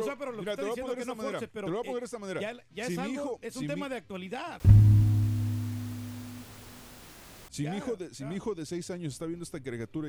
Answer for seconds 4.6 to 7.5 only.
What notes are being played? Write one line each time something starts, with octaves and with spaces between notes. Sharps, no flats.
G#2 B3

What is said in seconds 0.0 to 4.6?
sea, pero lo mira, que te está lo voy a diciendo poner que de no esta manera, force, pero te lo voy a eh, poner de esta manera. Ya, ya Si es mi algo, hijo- es un si tema mi- de actualidad.